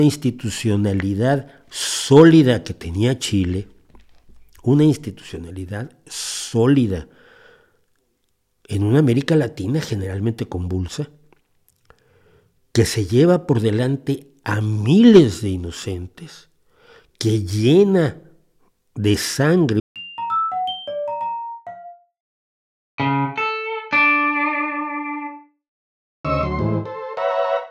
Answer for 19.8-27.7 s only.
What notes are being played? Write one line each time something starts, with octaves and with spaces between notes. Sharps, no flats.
F7
A#5
E6
F#5
G7
D5
A#5
A#5
F5
C#3
A4
D4
D2 C#3 C5 D#5 C#6 E6
D2 F#3 C6
A2 E3 G#3 C5
A4 C5
B4 C#5 E5 F#5 A#5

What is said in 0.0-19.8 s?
institucionalidad sólida que tenía Chile, una institucionalidad sólida en una América Latina generalmente convulsa, que se lleva por delante a miles de inocentes, que llena de sangre